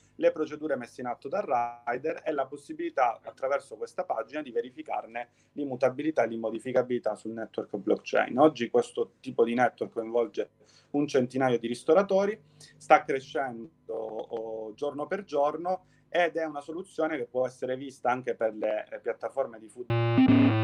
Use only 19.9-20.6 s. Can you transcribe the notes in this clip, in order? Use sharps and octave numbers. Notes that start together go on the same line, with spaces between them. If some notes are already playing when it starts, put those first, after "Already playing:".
Already playing: A#2
C4
A2 B3 C#4